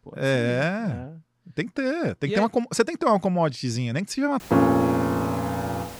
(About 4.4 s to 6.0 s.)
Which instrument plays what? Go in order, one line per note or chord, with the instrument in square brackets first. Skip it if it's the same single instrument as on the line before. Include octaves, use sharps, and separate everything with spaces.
[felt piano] F1 A#2 C#4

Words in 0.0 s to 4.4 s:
pô. É. É. Tem que ter. Tem que ter é- uma, você tem que ter uma commodityzinha, nem que seja uma